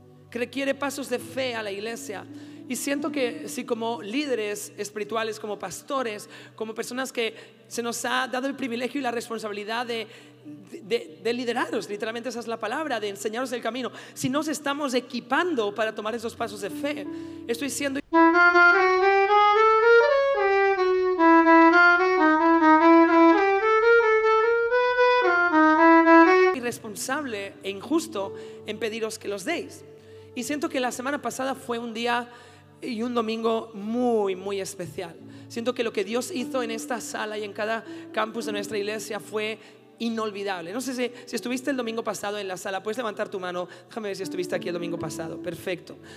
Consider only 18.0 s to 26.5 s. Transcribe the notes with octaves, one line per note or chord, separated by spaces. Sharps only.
E4
F4
F4
G4
F#4
G4
G#4
A4
A#4
D5
C#5
G#4
G4
F#4
E4
E4
F4
F#4
D#4
E4
D#4
E4
F4
E4
G#4
G4
A4
A#4
A4
A4
A#4
B4
B4
F#4
F4
D#4
E4
E4
F#4